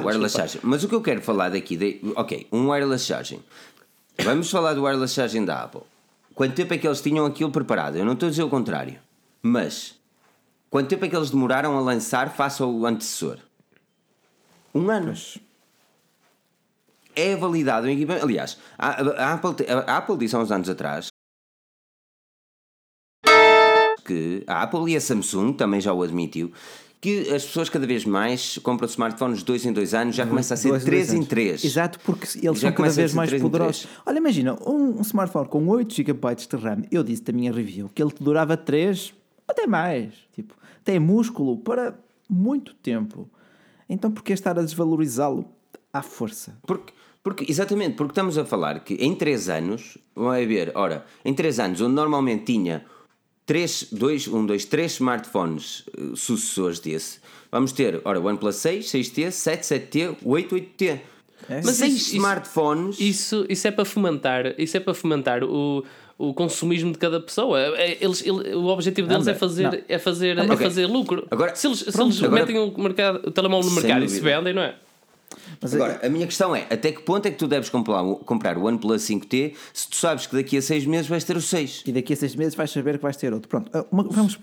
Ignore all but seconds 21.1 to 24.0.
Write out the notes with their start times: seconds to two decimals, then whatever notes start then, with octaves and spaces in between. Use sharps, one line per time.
23.27 D#4 A4 E5 A5 D#6